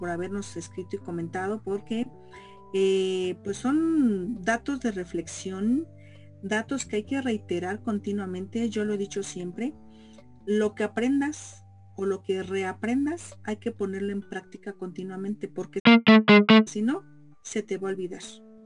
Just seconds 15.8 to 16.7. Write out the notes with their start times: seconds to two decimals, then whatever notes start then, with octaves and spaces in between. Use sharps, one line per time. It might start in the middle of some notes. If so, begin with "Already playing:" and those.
15.87 A#3
16.08 A3
16.29 G#3
16.50 A3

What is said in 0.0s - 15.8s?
por habernos escrito y comentado porque eh, pues son datos de reflexión, datos que hay que reiterar continuamente. Yo lo he dicho siempre, lo que aprendas o lo que reaprendas hay que ponerlo en práctica continuamente porque